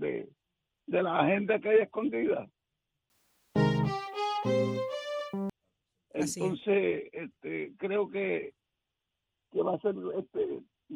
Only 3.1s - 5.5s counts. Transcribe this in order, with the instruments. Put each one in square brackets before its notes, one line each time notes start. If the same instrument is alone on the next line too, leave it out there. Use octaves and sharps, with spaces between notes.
[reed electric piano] C2 C3 D#3 G#3 [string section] A#4
[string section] G4
G#4
[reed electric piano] A#2 G#3 C4 G4 [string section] C5
[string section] D5
[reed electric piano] G3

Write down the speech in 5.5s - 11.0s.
Así es. Entonces, este, creo que, que va a ser, este,